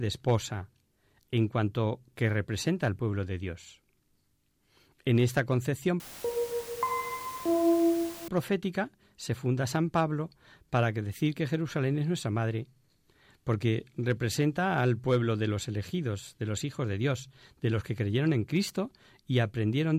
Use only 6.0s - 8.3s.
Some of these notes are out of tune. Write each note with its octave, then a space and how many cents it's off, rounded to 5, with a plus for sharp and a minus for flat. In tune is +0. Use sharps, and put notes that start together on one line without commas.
A#4 +30
C6 -25
E4 +35